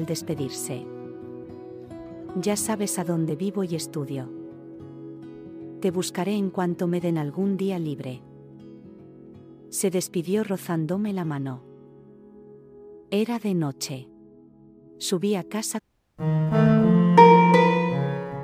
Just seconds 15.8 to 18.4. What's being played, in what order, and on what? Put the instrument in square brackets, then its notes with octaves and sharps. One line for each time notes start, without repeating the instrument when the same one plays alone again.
[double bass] D#3
D#3 A3
F3
[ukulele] A#4
B4
[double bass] C#3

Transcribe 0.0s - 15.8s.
despedirse. Ya sabes a dónde vivo y estudio. Te buscaré en cuanto me den algún día libre. Se despidió rozándome la mano. Era de noche. Subí a casa